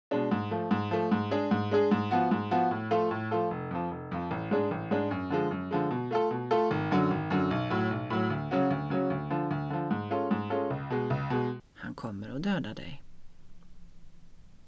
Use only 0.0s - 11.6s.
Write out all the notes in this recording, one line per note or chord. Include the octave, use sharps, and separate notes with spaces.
B2 G#3 D4
G#2
F3 A3
G#2
F3 A3
G#2
G#3 D4 G#4
G#2
G#3 D4 G#4
G#2
F3 B3 F#4
G#2
F3 B3 F#4
A2
F3 A3 F4 A4
A2
F3 A3 F4 A4
F1
F2 F3
F1
F2 F3
A1
G#2 G#3 D4 G#4
A1
G#2 G#3 D4 G#4
F#2
D3 F3 G#3
F#2
D3 F3 G#3
B2
A3 F4 A4
B2
A3 F4 A4
G#1
F#2 D3 F#3
G#1
F#2 D3 F#3
B1
A2 F#3
B1
A2 F#3
D2
C#3 F#3 C#4 F#4
D2
C#3 F#3 C#4 F#4
D2
D3 F3
D2
D3 F3
G#2
G#3 C#4 F4 A4
G#2
G#3 C#4 F4 A4
C#2
B2 G#3
C#2
B2 G#3